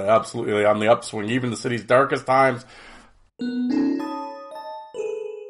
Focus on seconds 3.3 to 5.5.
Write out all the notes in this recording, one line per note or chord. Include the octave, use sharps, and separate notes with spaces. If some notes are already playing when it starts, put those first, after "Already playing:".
B3 A#4
C#4 D#4 F4 A4
C#5 A5 B5 D#6
D#5 A5
G#4 A4 B4